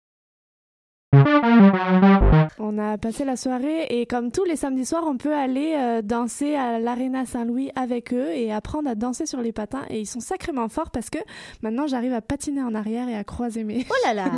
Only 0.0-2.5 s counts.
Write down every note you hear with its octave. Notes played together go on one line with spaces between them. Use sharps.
C#3
D4
A#3
G3
F#3
G3
G1
D#3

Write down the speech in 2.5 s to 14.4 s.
On a passé la soirée et comme tous les samedis soirs, on peut aller euh, danser à l'Arena Saint-Louis avec eux et apprendre à danser sur les patins. Et ils sont sacrément forts parce que maintenant, j'arrive à patiner en arrière et à croiser mes, oh là là.